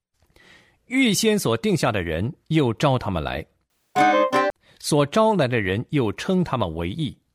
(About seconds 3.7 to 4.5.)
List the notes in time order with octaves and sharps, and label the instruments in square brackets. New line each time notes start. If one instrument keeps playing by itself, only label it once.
[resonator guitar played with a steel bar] G#3 D4 D#4 [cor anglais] F#5
[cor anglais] C5
[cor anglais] C4 [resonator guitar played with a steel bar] D4 G4 G5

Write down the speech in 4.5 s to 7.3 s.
所招来的人，又称他们为义；